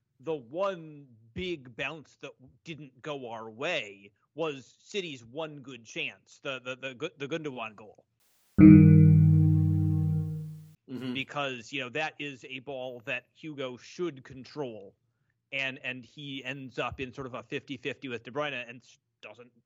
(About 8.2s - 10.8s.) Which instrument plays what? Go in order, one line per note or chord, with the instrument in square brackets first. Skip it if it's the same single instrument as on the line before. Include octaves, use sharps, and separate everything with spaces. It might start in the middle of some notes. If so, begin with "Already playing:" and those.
[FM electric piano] G2 D#3